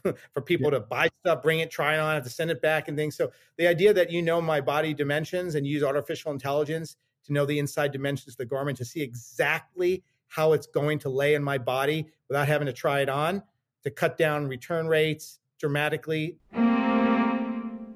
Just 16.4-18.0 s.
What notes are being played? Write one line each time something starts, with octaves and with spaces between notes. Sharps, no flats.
G3 A3 A#3 C4